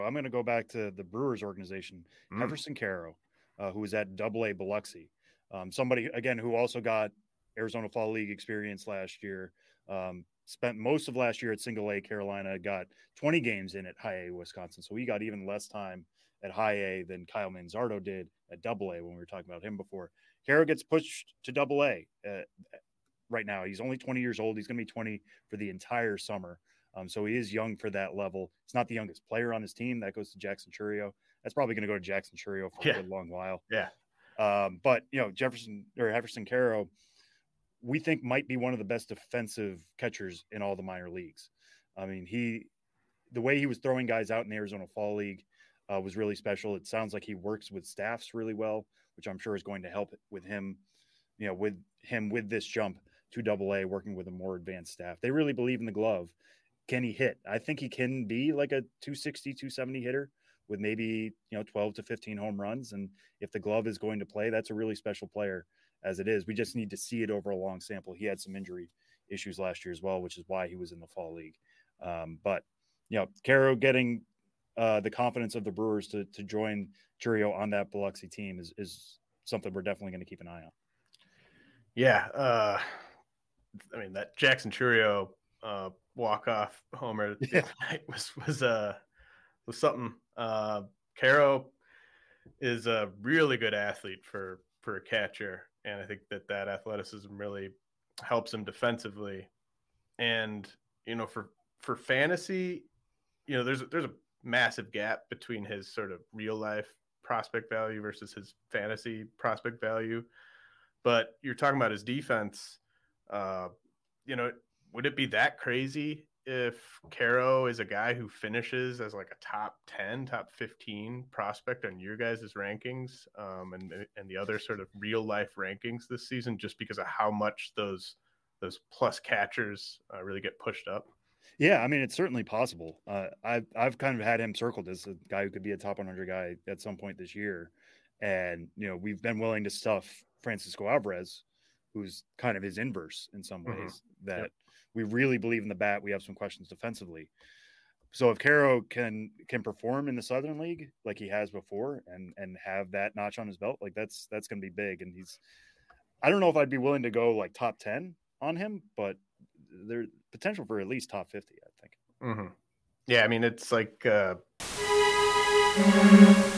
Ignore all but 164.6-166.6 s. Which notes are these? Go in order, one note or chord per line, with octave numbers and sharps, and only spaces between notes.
G#4 B5
G3 G#3 C#5